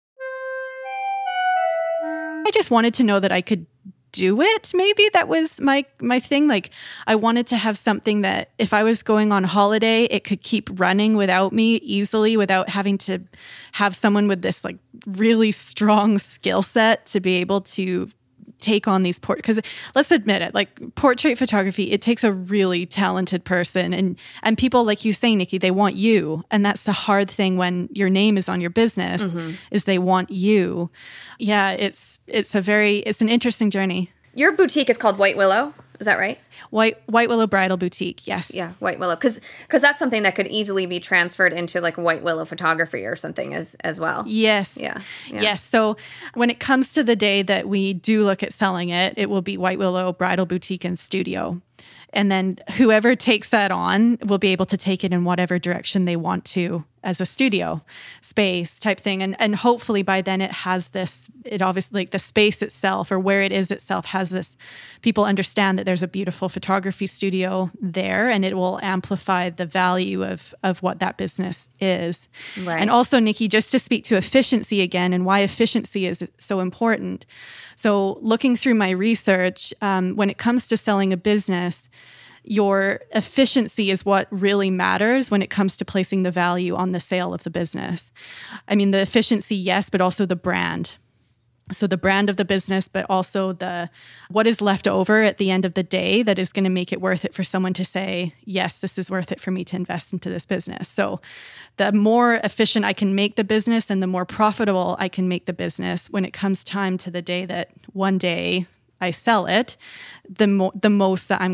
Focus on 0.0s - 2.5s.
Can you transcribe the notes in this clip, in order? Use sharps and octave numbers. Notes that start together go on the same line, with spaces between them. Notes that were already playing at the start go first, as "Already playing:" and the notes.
C5
G5
F#5
E5
D#4